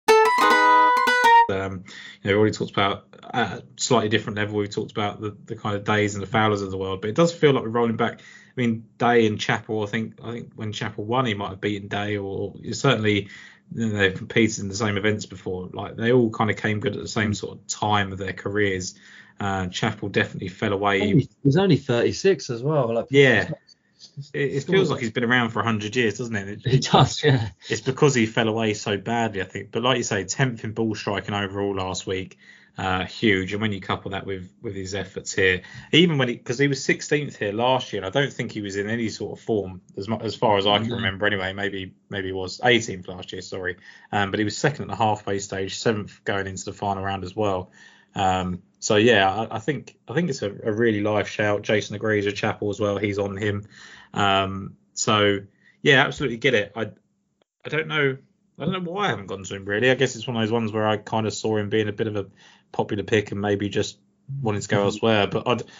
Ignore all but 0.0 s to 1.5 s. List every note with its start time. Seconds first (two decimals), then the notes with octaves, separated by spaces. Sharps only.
0.08 A4 A5
0.25 B5
0.38 D#4 G#4 B4 C6
0.50 B4 B5
0.97 C6
1.07 B4 B5
1.24 A#4 A#5